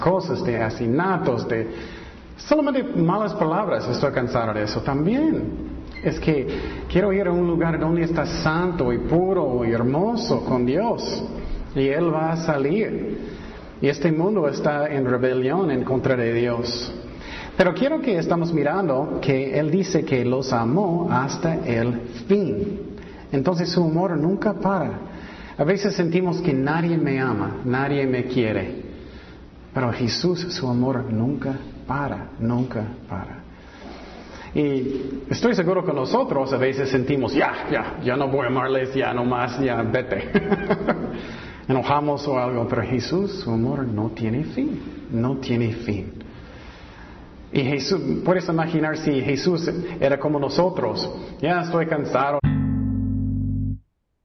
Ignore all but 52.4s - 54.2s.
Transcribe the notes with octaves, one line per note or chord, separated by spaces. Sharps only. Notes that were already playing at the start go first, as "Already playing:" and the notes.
G1 D3 A3 C4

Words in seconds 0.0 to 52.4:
cosas, de asesinatos, de solamente malas palabras. Estoy cansado de eso también. Es que quiero ir a un lugar donde está santo y puro y hermoso con Dios. Y Él va a salir. Y este mundo está en rebelión en contra de Dios. Pero quiero que estamos mirando que Él dice que los amó hasta el fin. Entonces su amor nunca para. A veces sentimos que nadie me ama, nadie me quiere. Pero Jesús, su amor nunca para, nunca para. Y estoy seguro que nosotros a veces sentimos, ya, ya, ya no voy a amarles, ya no más, ya vete. Enojamos o algo, pero Jesús, su amor no tiene fin, no tiene fin. Y Jesús, puedes imaginar si Jesús era como nosotros. Ya estoy cansado